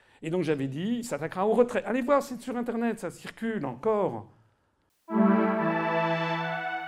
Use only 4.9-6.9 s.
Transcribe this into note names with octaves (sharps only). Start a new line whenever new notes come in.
G3 A3 E4
E3 E4 A5
F#5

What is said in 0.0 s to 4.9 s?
Et donc j'avais dit, il s'attaquera au retrait. Allez voir, c'est sur Internet, ça circule encore.